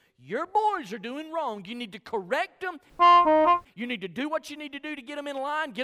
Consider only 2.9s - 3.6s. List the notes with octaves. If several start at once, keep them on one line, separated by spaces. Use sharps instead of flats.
F4
D#4
F4